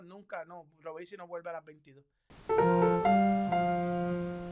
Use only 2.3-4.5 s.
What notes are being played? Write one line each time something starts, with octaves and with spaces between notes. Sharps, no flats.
A4
F3 A#4
A4
G3 F5
F3 F5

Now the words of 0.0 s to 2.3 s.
Nunca, no, Robéis no vuelve a las 22.